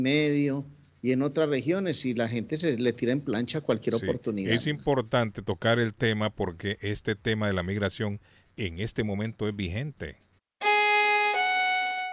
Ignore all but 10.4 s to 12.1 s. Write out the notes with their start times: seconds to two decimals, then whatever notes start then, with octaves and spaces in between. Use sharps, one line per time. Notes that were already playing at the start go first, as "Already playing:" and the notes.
10.62 G#4
11.36 F#5